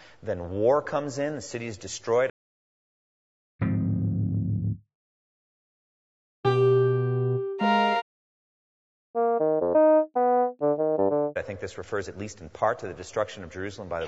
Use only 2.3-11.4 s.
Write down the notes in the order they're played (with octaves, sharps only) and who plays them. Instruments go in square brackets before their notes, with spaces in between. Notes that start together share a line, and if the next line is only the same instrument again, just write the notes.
[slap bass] D1 G#2 F3 C4
[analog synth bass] B2 [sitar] G4
[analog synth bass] G#3 [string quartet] A#4 F5
[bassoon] A#3
D#3
F2
D#4
B3
D3
D#3
G2
D3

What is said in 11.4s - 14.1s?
I think this refers at least in part to the destruction of Jerusalem by the